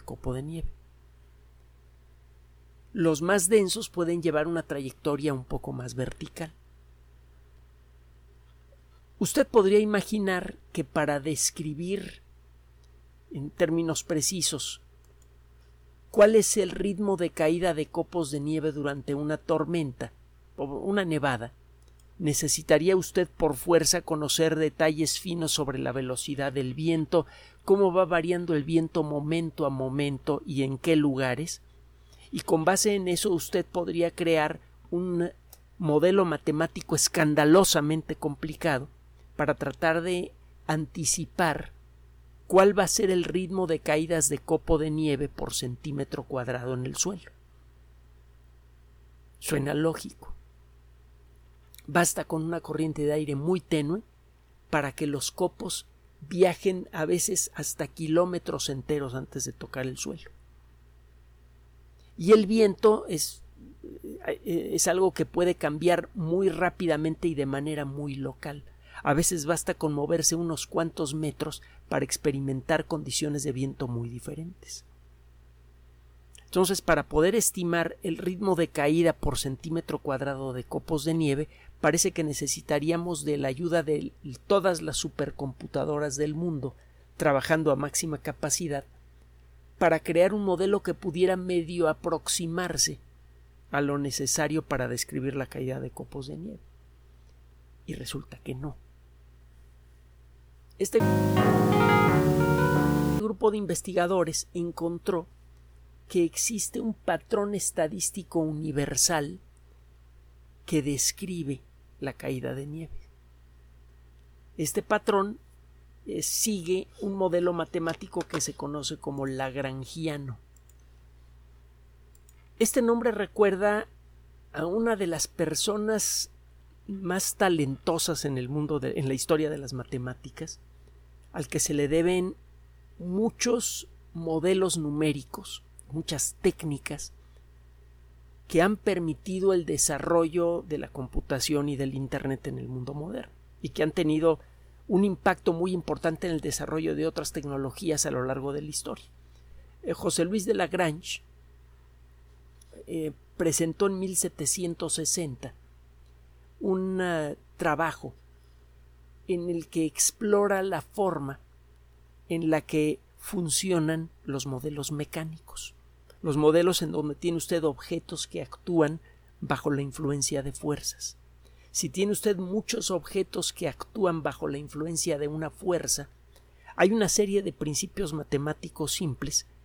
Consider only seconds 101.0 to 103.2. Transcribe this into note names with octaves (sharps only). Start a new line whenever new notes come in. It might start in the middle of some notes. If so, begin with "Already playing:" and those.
Already playing: G#1 G#2 F#3 D#4
A#1 G#2 D#3 F#4
G#4
A#4
G#4
D#2 D3 F#3
A#4
B4
D2 D3 F3